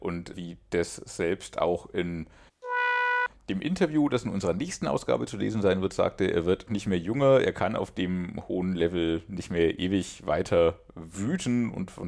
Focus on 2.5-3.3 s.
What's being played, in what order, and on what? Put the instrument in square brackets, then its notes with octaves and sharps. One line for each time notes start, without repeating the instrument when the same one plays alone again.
[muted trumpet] B4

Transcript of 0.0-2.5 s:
Und wie das selbst auch in